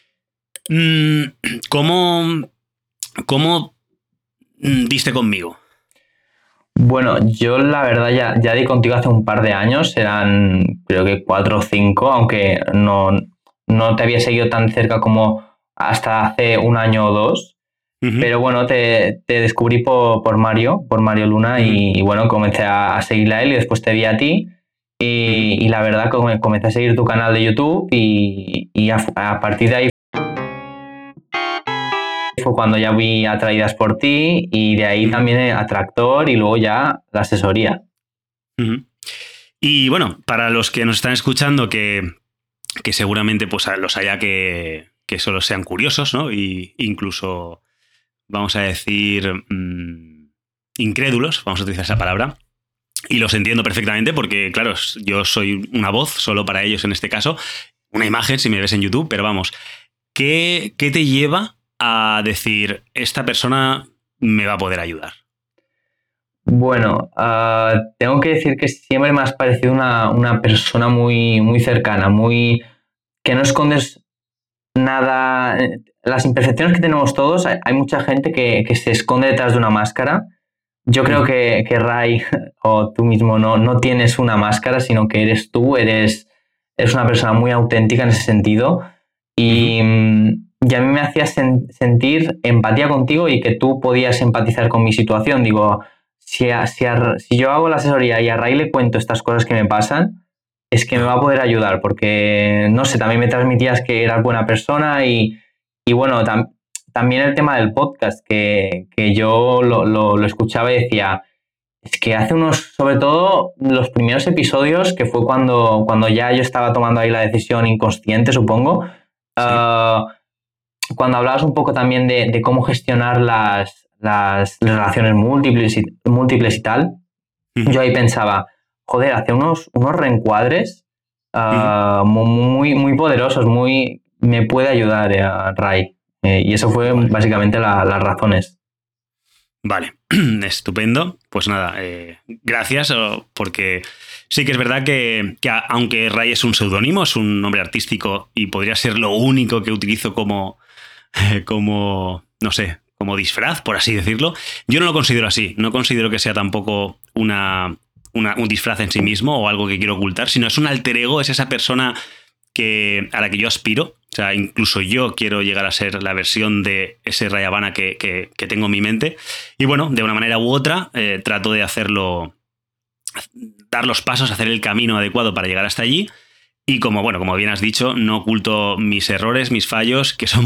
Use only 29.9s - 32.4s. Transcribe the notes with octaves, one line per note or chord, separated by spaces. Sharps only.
F2 A#2 D3 D#3 G5
C#2 C3 C4 C#4
D#4 F4 G#4 G5 C#6
C3 A4 G#5 B5
E4 G4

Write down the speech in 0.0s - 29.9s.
Mm, ¿Cómo, cómo mm, diste conmigo? Bueno, yo la verdad ya, ya di contigo hace un par de años, eran creo que cuatro o cinco, aunque no, no te había seguido tan cerca como hasta hace un año o dos. Pero bueno, te, descubrí por, Mario, por Mario Luna, y, bueno, comencé a, a seguirle a él y después te vi a ti. Y, la verdad, comencé a seguir tu canal de YouTube y, a, partir de ahí